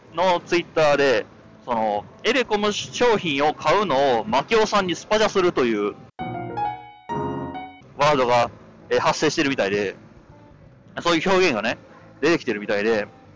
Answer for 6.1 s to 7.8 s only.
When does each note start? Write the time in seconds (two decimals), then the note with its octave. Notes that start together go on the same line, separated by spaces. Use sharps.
6.19 B1 A#2 F3 F#5
6.34 F5
6.50 A#4
6.57 G#5
6.65 F#5
7.09 F#1 F2 F3 G#3 A#5
7.54 F#5